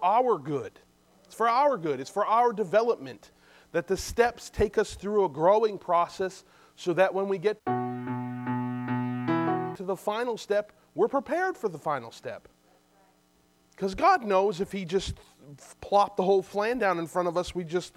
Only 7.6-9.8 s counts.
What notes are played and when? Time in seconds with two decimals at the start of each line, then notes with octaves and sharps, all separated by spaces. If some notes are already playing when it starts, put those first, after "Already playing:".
7.67 B2 F#4
8.07 B2
8.46 B2
8.88 B2
9.28 E3 E4
9.47 F#4